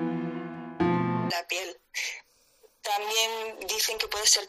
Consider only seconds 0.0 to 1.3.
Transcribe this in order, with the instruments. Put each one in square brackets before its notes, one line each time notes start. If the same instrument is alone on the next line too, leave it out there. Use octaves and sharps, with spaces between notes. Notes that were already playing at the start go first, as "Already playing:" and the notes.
Already playing: [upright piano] E3 [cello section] F3 B3 F4
[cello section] B2 A3 C4 [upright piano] F3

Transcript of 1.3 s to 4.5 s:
la piel. También dicen que puede ser